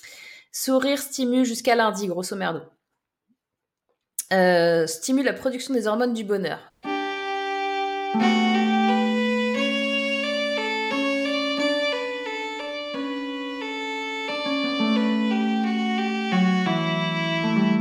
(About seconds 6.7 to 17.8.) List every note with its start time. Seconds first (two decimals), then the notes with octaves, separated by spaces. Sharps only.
6.84 D4 G4
8.14 A3
8.20 B3 F#4
8.54 G4
8.88 B4
9.55 C#4 C#5
10.23 D5
10.57 A4
10.91 C#4 C#5
11.25 D5
11.58 D4 D5
11.92 B4
12.26 A4
12.60 D5
12.94 C#4 B4
13.61 A4
14.29 D4 D5
14.45 C#4
14.63 B3
14.79 A3
14.96 B4
15.30 G4
15.64 F#4
15.98 G4
16.31 F#3 F#4
16.66 E3 E4
17.43 A3
17.56 G3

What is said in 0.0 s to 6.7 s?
Sourire stimule jusqu'à lundi, grosso merdo. Euh, stimule la production des hormones du bonheur.